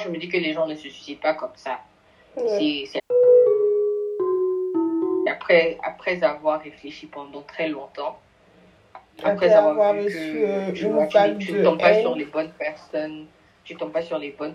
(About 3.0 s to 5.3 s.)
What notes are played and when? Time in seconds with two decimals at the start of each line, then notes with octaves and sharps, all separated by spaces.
3.10 B4
3.23 B4
3.28 A4
3.46 G#4
4.20 F#4
4.75 E4
5.02 F#4